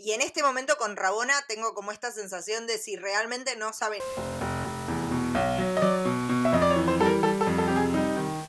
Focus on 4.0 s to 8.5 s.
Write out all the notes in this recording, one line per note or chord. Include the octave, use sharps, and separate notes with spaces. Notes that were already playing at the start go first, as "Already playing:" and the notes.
Already playing: C5
F1
F1
F1
E2
B2
B1
F#3
D#5
F#3 D5
B2
B2
E5
F2 D#5
D5
C#5
E3
C5
G3 A4
A#4
G3 A4
A4
F2
A4
C3 G4
G#4
G3 D#4
D#3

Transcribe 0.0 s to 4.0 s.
Y en este momento con Rabona tengo como esta sensación de si realmente no sabe